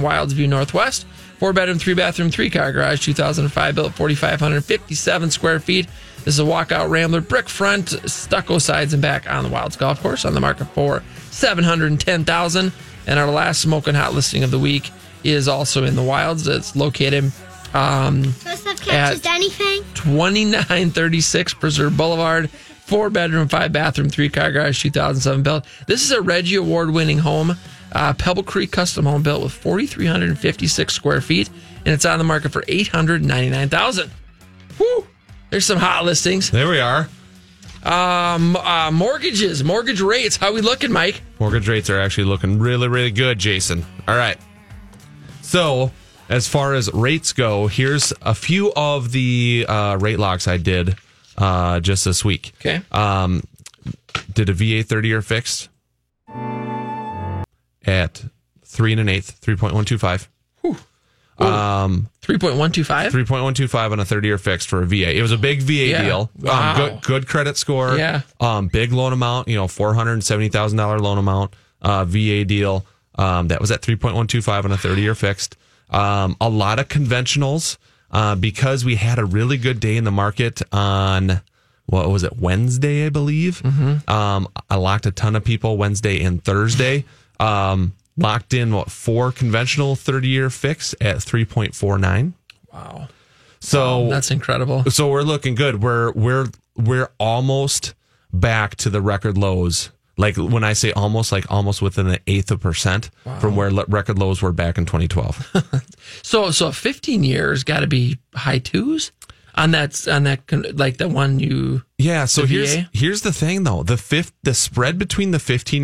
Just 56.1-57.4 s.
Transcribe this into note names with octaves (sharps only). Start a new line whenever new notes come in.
B2 A3 D4 A5
F#2 C#3 E3 G#3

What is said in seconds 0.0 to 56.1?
Wilds View Northwest. Four bedroom, three bathroom, three car garage, 2005 built, 4,557 square feet. This is a walkout Rambler, brick front, stucco sides and back on the Wilds Golf Course on the market for 710000 And our last smoking hot listing of the week is also in the Wilds. It's located um, At- anything? 2936 Preserve Boulevard. Four bedroom, five bathroom, three car garage, 2007 built. This is a Reggie Award winning home, uh, Pebble Creek custom home built with 4,356 square feet, and it's on the market for 899000 Woo! There's some hot listings. There we are. Um, uh, mortgages, mortgage rates. How we looking, Mike? Mortgage rates are actually looking really, really good, Jason. All right. So, as far as rates go, here's a few of the uh, rate locks I did uh, just this week. Okay. Um, did a VA 30 year fixed